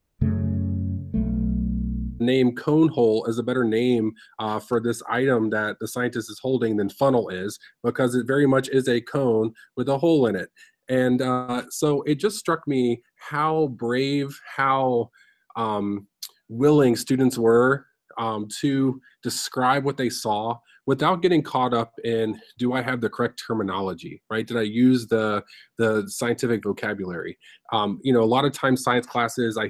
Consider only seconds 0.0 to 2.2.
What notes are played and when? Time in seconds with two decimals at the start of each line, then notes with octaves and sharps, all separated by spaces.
0.21 F#2 C#3 A3
1.14 B1 F#3 A3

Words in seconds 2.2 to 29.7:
name cone hole is a better name uh, for this item that the scientist is holding than funnel is, because it very much is a cone with a hole in it. And uh, so it just struck me how brave, how um, willing students were um, to describe what they saw without getting caught up in do I have the correct terminology, right? Did I use the the scientific vocabulary? Um, you know, a lot of times science classes I